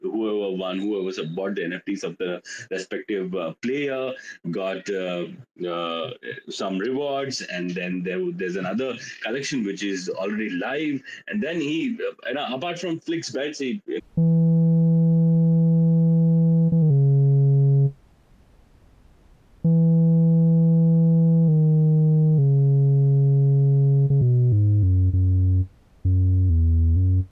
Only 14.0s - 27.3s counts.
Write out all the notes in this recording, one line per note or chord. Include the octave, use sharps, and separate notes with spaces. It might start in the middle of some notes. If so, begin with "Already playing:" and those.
E3
E3
D#3
C#3
E3
D#3
C#3
C#3
B2
G#2
F#2
F#2
F#2
E2
F#2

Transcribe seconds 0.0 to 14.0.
whoever won, whoever bought the NFTs of the respective player got some rewards, and then there, there's another collection which is already live and then he, you know, apart from FlixBets, he, you